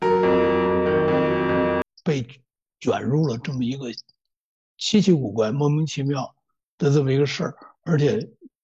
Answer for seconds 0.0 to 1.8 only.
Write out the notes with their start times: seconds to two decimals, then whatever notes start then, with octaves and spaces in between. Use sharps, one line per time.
0.02 F#3 A#4
0.23 F2
0.44 F#3
0.66 F2
0.86 D#3
1.08 F2
1.28 F#3
1.49 F2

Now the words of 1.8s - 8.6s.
被卷入了这么一个稀奇古怪、莫名其妙的这么一个事儿，而且